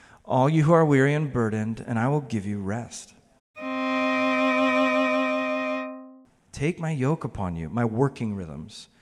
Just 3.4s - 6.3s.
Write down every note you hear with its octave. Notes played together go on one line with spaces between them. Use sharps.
C4 D#5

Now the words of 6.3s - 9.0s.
Take my yoke upon you, my working rhythms.